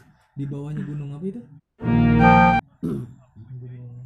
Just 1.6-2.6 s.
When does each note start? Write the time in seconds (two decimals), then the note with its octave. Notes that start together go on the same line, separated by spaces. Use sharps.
1.83 A#1 D#3 A#3
2.20 F3 G5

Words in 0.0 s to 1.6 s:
di bawahnya gunung apa itu?